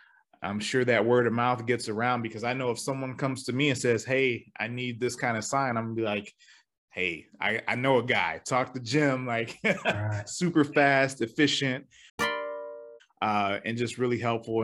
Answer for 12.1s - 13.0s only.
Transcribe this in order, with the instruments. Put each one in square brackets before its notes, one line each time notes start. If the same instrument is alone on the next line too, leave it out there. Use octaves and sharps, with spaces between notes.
[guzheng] A#4 D5 B5 C6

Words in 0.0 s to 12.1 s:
I'm sure that word of mouth gets around because I know if someone comes to me and says, "Hey, I need this kind of sign," I'm gonna be like, "Hey, I, I know a guy. Talk to Jim. Like, right. super fast, efficient,